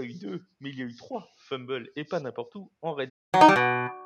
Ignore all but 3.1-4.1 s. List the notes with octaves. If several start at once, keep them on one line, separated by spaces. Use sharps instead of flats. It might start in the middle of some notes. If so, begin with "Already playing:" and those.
F#3
D#4
G3
B2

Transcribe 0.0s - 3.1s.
eu deux, mais il y a eu trois fumbles et pas n'importe où, en red